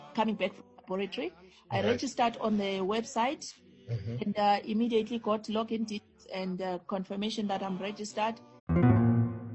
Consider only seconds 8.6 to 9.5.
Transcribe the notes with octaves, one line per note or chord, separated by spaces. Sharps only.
E2
F3
B2
A2
A#2